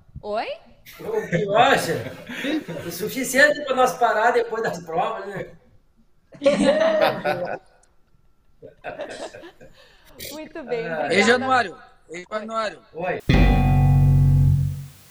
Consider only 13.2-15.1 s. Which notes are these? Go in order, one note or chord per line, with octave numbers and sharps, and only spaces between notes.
F#1 B2